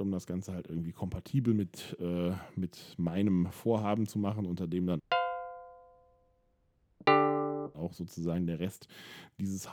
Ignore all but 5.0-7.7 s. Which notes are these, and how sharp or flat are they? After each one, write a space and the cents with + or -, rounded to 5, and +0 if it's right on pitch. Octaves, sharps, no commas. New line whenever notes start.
C5 -40 F5 +10
D3 +0 G4 +10